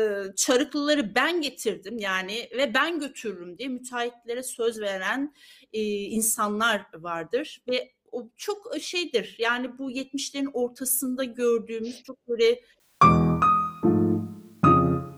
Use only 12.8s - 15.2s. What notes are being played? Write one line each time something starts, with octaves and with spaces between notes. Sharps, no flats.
E2 B2 G#3 D6
D#6
G#2 F3 A3
F2 C#3 F3 D#6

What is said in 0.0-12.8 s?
çarıklıları ben getirdim yani ve ben götürürüm diye müteahhitlere söz veren e, insanlar vardır ve o çok şeydir. Yani bu 70'lerin ortasında gördüğümüz çok böyle